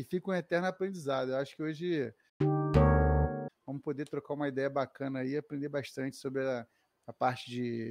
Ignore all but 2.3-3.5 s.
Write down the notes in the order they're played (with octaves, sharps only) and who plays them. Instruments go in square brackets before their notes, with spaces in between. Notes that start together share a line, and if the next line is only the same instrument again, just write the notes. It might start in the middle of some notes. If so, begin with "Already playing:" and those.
[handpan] D3 D#4 G4
[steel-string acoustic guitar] D2 [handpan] B3 A#4 C#5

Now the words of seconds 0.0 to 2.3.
fica um eterno aprendizado. Eu acho que hoje